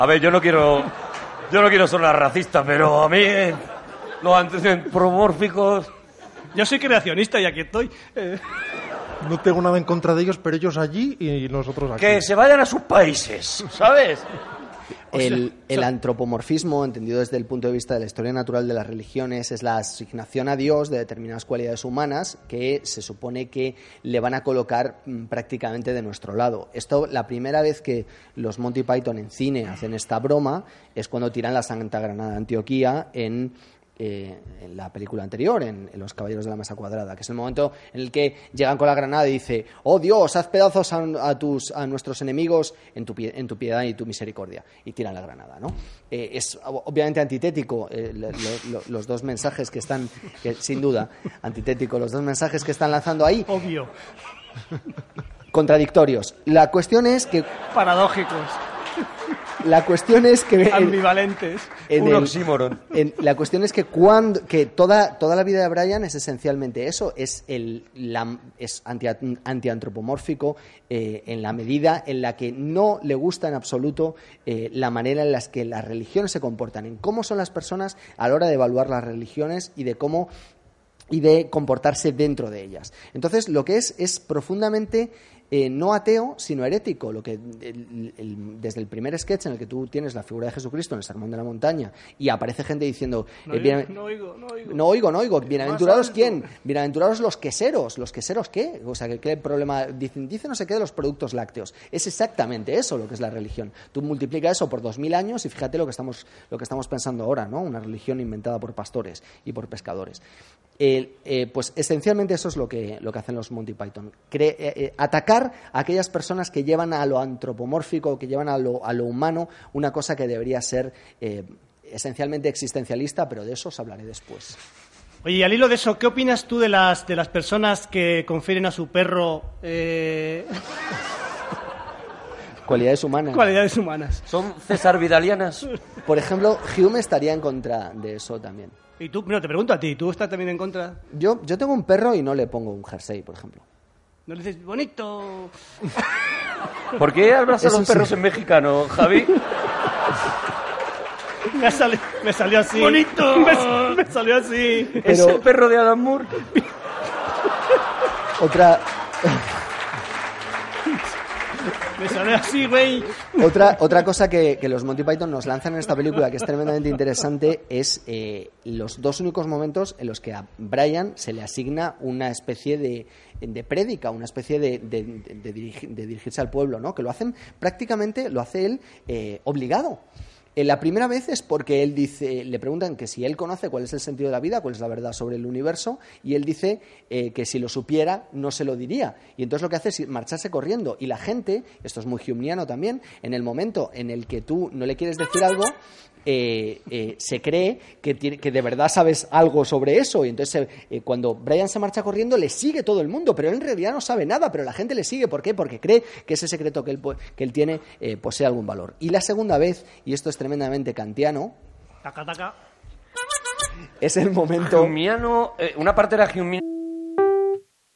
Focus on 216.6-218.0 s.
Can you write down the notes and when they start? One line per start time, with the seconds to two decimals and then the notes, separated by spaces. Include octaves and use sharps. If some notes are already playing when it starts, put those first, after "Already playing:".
Already playing: E4
217.18 G4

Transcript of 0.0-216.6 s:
A ver, yo no quiero... Yo no quiero sonar racista, pero a mí... eh, Los antropomórficos... Yo soy creacionista y aquí estoy. No tengo nada en contra de ellos, pero ellos allí y nosotros aquí. Que se vayan a sus países, ¿sabes? el, el antropomorfismo, entendido desde el punto de vista de la historia natural de las religiones, es la asignación a Dios de determinadas cualidades humanas que se supone que le van a colocar mm, prácticamente de nuestro lado. Esto, la primera vez que los Monty Python en cine hacen esta broma es cuando tiran la Santa Granada de Antioquía en eh, en la película anterior, en, en Los Caballeros de la Mesa Cuadrada, que es el momento en el que llegan con la granada y dice, oh Dios, haz pedazos a, a tus, a nuestros enemigos en tu, en tu piedad y tu misericordia. Y tiran la granada, ¿no? Eh, es ob- obviamente antitético eh, lo- lo- lo- los dos mensajes que están, sin duda, antitético los dos mensajes que están lanzando ahí, obvio. contradictorios. La cuestión es que, Paradójicos. La cuestión es que en- Ambivalentes. en Un el- oxímoron. en- la cuestión es que cuando que toda, toda la vida de Brian es esencialmente eso, es el la- es anti, antiantropomórfico eh, en la medida en la que no le gusta en absoluto eh, la manera en la que las religiones se comportan, en cómo son las personas a la hora de evaluar las religiones y de cómo y de comportarse dentro de ellas. Entonces, lo que es es profundamente eh, no ateo, sino herético. Lo que el- el- desde el primer sketch en el que tú tienes la figura de Jesucristo en el Sermón de la Montaña y aparece gente diciendo No, eh, oigo, bien- no oigo, no oigo. no oigo, no oigo. Bienaventurados quién? Bienaventurados los queseros. ¿Los queseros qué? O sea, ¿qué, qué problema? Dicen, dice no sé qué de los productos lácteos. Es exactamente eso lo que es la religión. Tú multiplica eso por dos mil años y fíjate lo que estamos, lo que estamos pensando ahora, ¿no? Una religión inventada por pastores y por pescadores. Eh, pues esencialmente eso es lo que, lo que hacen los Monty Python. Eh, eh, atacar a aquellas personas que llevan a lo antropomórfico, que llevan a lo, a lo humano, una cosa que debería ser esencialmente existencialista, pero de eso os hablaré después. Oye, y al hilo de eso, ¿qué opinas tú de las, de las personas que confieren a su perro Cualidades humanas. cualidades humanas? ¿Son César Vidalianas? Por ejemplo, Hume estaría en contra de eso también. Y tú, mira, te pregunto a ti, ¿tú estás también en contra? Yo, yo tengo un perro y no le pongo un jersey, por ejemplo. ¿No le dices, bonito? ¿Por qué hablas a Eso los sí. perros en mexicano, Javi? Me, ha sali- me salió así. ¡Bonito! Me, me salió así. ¿Es Pero- el perro de Adam Moore? Otra, Me salió así, güey. otra, otra cosa que, los Monty Python nos lanzan en esta película que es tremendamente interesante es eh, los dos únicos momentos en los que a Brian se le asigna una especie de, de prédica, una especie de dirigirse al pueblo, ¿no? Que lo hacen prácticamente, lo hace él eh, obligado. Eh, la primera vez es porque él dice, le preguntan que si él conoce cuál es el sentido de la vida, cuál es la verdad sobre el universo, y él dice eh, que si lo supiera no se lo diría. Y entonces lo que hace es marcharse corriendo. Y la gente, esto es muy humniano también, en el momento en el que tú no le quieres decir algo, eh, eh, se cree que, tiene- que de verdad sabes algo sobre eso. Y entonces, eh, cuando Brian se marcha corriendo, le sigue todo el mundo, pero él en realidad no sabe nada, pero la gente le sigue. ¿Por qué? Porque cree que ese secreto que él, que él tiene eh, posee algún valor. Y la segunda vez, y esto es tremendamente kantiano, Taca, taca. es el momento. Humiano, eh, una parte era